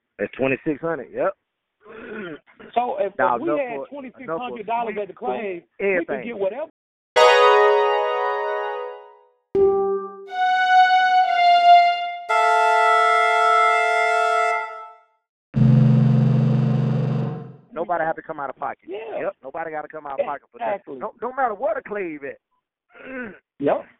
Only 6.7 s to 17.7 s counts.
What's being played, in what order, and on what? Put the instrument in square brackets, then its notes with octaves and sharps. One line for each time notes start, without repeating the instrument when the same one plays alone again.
[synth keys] G#4 B4 C#5 D#5 F#5 A#5
[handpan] G4
[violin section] F#5
F5
[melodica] A4 E5 F5
[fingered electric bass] C3 D#3 F3 A3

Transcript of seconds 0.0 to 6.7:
That's twenty six hundred. Yep. So if, Now, if we had for- twenty six enough for hundred dollars at the Clave, we could get whatever.